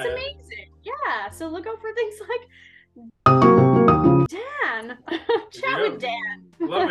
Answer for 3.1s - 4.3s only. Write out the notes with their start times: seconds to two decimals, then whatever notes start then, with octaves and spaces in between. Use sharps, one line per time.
3.26 C3 D#6
3.42 F#3 A#3 C#6
3.58 C3
3.73 F#3 A#3
3.88 D#2 D#6
4.04 C#3 F3